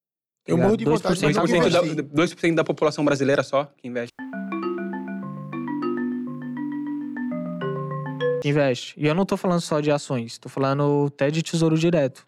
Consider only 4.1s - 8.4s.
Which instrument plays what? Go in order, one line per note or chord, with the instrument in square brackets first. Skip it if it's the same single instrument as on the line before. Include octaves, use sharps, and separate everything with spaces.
[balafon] C4
G3
G3 E4
C4 F4
G3
C4
G3
D3
D3
B3 E4
D4
B3 F4
B3
B3
D3
B3
D4
D4
D4
B3
B3
F3
F3
D3 G4
D3
D3
C4
D3 B4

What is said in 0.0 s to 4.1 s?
Eu morro de vontade, mas 2% não 2% vou da, investir. 2% da população brasileira só que investe.